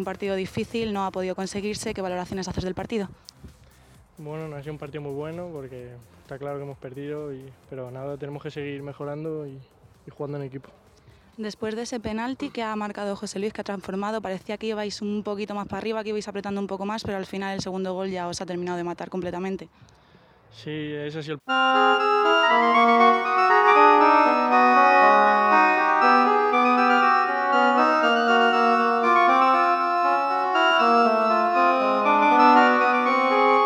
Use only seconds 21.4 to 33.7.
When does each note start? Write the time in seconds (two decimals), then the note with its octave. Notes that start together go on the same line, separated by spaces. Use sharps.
21.48 C4 F6
21.74 G#4 F6
21.99 G#4 E6
22.24 E4 F6
22.43 A#5
22.49 A#3 B5
22.62 C6
22.74 A#3 C#6
22.88 C#6
22.99 F#4 C#6
23.13 C#6
23.24 F#4 D#6
23.38 E6
23.49 G#4 A#5
23.67 D6
23.75 D4 D#6
24.00 D#4 E6
24.25 B3
24.51 F#4 D#6
24.75 C#4
25.01 G#3
25.26 F#4
25.51 D#4
25.76 G4
26.01 B3 E6
26.26 G#4
26.52 B3 D6
26.64 D#6
26.77 G4 E6
26.89 F6
27.02 F#4 E6
27.28 C#4
27.52 B3 F6
27.77 D#4 E6
28.03 A#3 F6
28.16 F#6
28.27 F#4 F6
28.40 F6
28.52 A#3 E6
28.78 A#3
29.03 F4 D6
29.15 C#6
29.28 C4 D6
29.41 E6
29.53 F4
29.78 F4
30.04 C#4
30.29 F#4
30.54 E4 F6
30.79 A#3 E6
31.04 A3
31.29 F4
31.55 C4 D#6
31.81 G#3
32.05 D4 D6
32.21 D6
32.30 B3
32.39 E6
32.55 F#4 F6
32.80 B3 D#6
32.93 D6
33.05 C4 C#6
33.31 G#4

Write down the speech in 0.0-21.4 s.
un partido difícil, no ha podido conseguirse. ¿Qué valoraciones haces del partido? Bueno, no ha sido un partido muy bueno porque está claro que hemos perdido, y, pero nada, tenemos que seguir mejorando y jugando en equipo. Después de ese penalti que ha marcado José Luis, que ha transformado, parecía que ibais un poquito más para arriba, que ibais apretando un poco más, pero al final el segundo gol ya os ha terminado de matar completamente. Sí, ese ha sido el